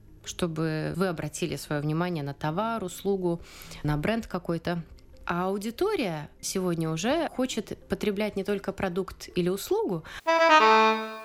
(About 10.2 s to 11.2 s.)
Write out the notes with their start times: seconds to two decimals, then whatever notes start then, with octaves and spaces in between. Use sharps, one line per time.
10.28 E4
10.38 E4
10.49 D#4
10.60 A3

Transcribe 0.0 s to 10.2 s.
чтобы вы обратили свое внимание на товар, услугу, на бренд какой-то. А аудитория сегодня уже хочет потреблять не только продукт или услугу,